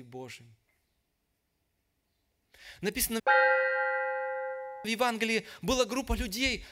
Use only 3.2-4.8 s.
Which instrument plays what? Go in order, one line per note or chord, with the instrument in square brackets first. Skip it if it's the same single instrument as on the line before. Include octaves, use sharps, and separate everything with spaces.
[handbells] C5 G#5 F6 G6 A#6 B6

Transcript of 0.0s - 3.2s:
Божьем. Написано